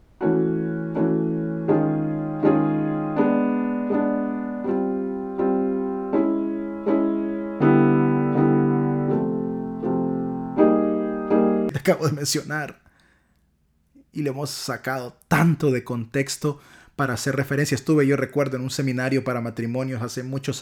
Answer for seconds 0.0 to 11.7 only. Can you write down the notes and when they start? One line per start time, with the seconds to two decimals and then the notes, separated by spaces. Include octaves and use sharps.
0.21 E3 A3 C#4 F#4
0.95 E3 A3 C#4 F#4
1.68 D#3 G#3 C#4 F4 G#4
2.43 D#3 G#3 C#4 F4 G#4
3.16 G#3 B3 D4
3.90 G#3 B3 D4
4.64 G3 C4 F4
5.38 G3 C4 F4
6.13 G#3 C#4 E4
6.86 G#3 C#4 E4
7.60 D3 G3 B3 E4
8.35 D3 G3 B3 E4
9.08 C3 F3 A3
9.83 C3 F3 A3
10.56 G3 A#3 D#4 G#4
11.30 G3 A#3 D#4 G#4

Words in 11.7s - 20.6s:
te acabo de mencionar. Y le hemos sacado tanto de contexto para hacer referencia. Estuve, yo recuerdo, en un seminario para matrimonios hace muchos